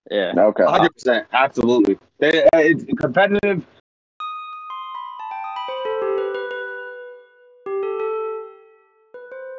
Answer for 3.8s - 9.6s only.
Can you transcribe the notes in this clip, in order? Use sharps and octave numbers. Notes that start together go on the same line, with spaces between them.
D#6
D#6
C6
B5
A5
G5
D#6
B5
C5
A4
G4
B4
B4
B4
G4
A4
A4
B4
C5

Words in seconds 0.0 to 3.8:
yeah. Okay. hundred percent, absolutely. They, uh, it's competitive.